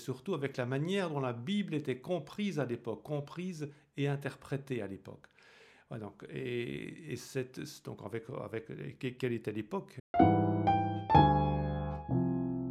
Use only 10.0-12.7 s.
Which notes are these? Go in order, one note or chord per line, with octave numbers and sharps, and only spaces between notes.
F5
G#2 E3 G3 F#5
G5
A5
D2 D3 G3 G#5
C2 C3 F3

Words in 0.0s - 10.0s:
surtout avec la manière dont la Bible était comprise à l'époque, comprise et interprétée à l'époque. donc, et, donc avec, avec, quelle était l'époque?